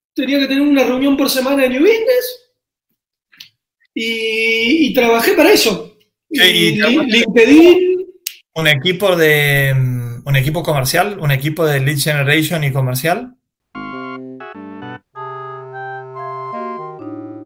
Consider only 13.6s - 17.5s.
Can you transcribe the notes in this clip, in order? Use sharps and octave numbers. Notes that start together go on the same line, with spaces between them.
G#1 F5 C6 C#6
C3
F#4 G#4 E5
G2 A3
B2 A4 F#5
C3 G#4 A5
G5
E5 F5 C6 G#6
A#3 F#4 G4 D#5
D#3
A2 D4 D#4